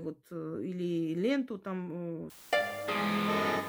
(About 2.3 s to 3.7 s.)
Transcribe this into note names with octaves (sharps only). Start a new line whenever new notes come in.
G#2 D5 F5
E2 G2 E3 F3 G#3 G#4
F#2 A4 D#5